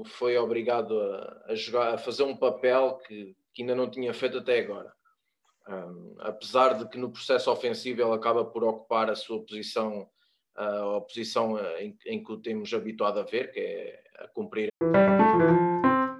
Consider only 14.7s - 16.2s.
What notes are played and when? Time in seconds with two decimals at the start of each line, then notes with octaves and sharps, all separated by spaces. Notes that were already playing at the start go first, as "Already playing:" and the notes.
14.81 E3
14.94 G3
15.08 G3
15.19 A3
15.33 F3
15.39 E3
15.48 F3
15.84 C4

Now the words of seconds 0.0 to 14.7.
foi obrigado a, a jogar, a fazer um papel que, que, ainda não tinha feito até agora. Um, apesar de que no processo ofensivo ele acaba por ocupar a sua posição a posição eh, em, em, que o temos habituado a ver, que é a cumprir